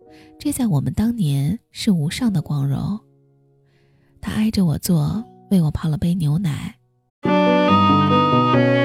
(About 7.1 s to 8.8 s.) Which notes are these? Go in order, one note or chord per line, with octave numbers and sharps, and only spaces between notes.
F#3 D4
B3
G2 D#4
D3
B3 D#4
B2
B2 C#4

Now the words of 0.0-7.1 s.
这在我们当年是无上的光荣。他挨着我坐，为我泡了杯牛奶。